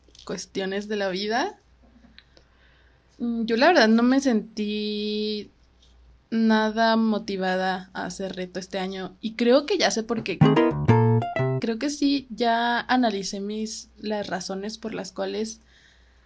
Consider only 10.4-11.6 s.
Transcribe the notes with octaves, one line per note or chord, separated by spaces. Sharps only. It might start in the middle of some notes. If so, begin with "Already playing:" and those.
D#3 A3 C4 G#4
B3 E4 A#4 D#5 C6
D2
A#2 A#3 A4
F5
C3 E5